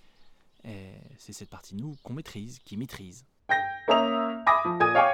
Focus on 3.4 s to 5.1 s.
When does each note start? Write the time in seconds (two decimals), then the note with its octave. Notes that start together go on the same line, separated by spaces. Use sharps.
3.49 G5 G6 A#6
3.88 A#3 C#4 E5 A#5 D#6 F7
4.46 E5 G#5 B5 D6 D#6 A#6
4.65 F3
4.80 A#2 G#5 D#6 G#6 D#7
4.95 C#5 F5 G5 G#5 C#6 D6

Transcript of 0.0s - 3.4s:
C'est cette partie de nous qu'on maîtrise, qui maîtrise,